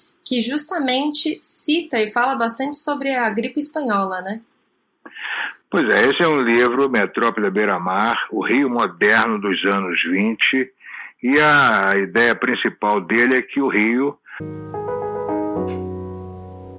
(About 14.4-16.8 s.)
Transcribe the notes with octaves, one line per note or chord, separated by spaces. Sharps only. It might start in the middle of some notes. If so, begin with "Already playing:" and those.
Already playing: G#2 D#3 F#3 D#4
G#4
B4
G#4
B4
D#4 G#4
F#2 F#3 F#4 B4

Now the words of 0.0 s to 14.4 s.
que justamente cita e fala bastante sobre a gripe espanhola, né? Pois é, esse é um livro, Metrópole à Beira-Mar, o Rio Moderno dos anos 20, e a ideia principal dele é que o Rio